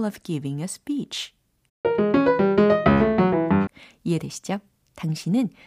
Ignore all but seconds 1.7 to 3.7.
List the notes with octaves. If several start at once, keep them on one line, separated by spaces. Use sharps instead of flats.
A#4
G#3
C#4
B4
G3
G#3
D#5
C#2
A3
F#3
E3
G2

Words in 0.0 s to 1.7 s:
of giving a speech.